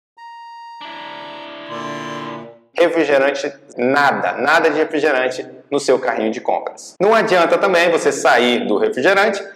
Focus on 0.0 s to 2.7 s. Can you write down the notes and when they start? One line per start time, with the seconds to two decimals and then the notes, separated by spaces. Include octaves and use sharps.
0.18 A#5
0.81 D4 E4
1.69 A#2 D3 C6